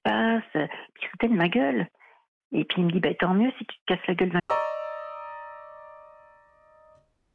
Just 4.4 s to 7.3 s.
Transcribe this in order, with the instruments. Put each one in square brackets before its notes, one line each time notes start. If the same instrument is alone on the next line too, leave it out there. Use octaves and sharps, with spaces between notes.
[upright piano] D5 D#5 A#5 C#6 E6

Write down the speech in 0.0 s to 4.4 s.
passe? Puis il foutait de ma gueule. Et puis il me dit, bah, tant mieux si tu te casses la gueule dans